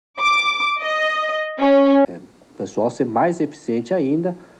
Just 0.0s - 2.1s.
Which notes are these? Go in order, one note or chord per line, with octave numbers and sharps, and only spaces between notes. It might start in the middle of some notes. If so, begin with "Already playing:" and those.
D6
D#5
C#4